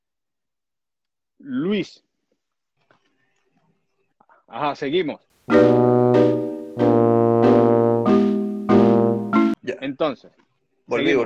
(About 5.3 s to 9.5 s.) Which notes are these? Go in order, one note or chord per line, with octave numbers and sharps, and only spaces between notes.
B2 A#3 D#4 G4 B4 D5
A#3 D#4 G4 B4 D5
A#2 B3 D4 G4 B4 D5
B3 D4 G4 B4 D5
G#3 B3 E4 G4
A#2 G#3 B3 E4 G4
A3 C#4 E4